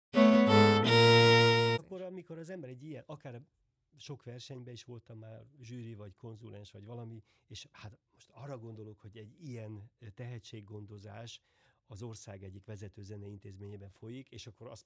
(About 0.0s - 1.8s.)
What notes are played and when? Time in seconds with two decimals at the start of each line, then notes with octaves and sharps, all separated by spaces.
0.14 A3 B3 C#5
0.48 G#2 A4
0.86 A#2 A#4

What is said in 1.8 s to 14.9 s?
akkor, amikor az ember egy ilyen, akár sok versenyben is voltam már zsűri, vagy konzulens, vagy valami, és hát most arra gondolok, hogy egy ilyen tehetséggondozás az ország egyik vezető zeneintézményében folyik, és akkor azt